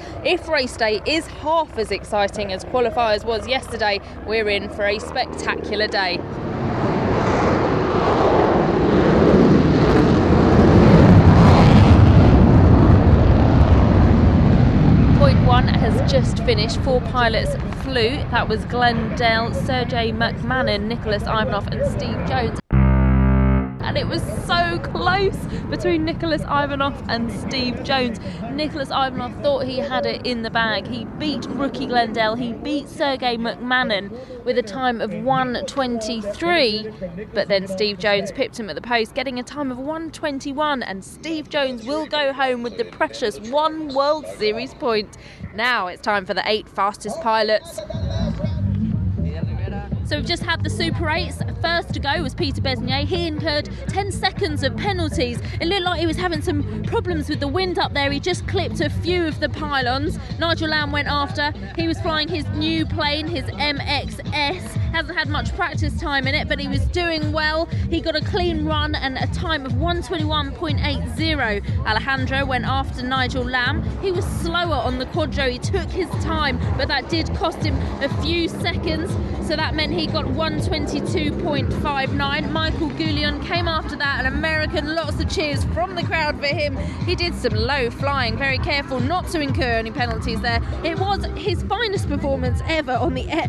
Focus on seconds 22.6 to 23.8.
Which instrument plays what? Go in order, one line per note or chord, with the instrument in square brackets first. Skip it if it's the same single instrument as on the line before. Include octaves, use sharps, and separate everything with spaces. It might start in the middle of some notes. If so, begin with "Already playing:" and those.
[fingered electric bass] C2